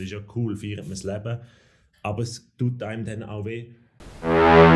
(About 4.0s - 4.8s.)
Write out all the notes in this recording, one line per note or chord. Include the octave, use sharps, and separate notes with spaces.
E2